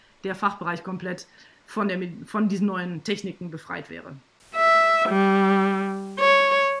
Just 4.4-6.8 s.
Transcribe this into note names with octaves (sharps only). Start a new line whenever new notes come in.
E5
G3
C#5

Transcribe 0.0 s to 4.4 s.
der Fachbereich komplett von, der, von diesen neuen Techniken befreit wäre.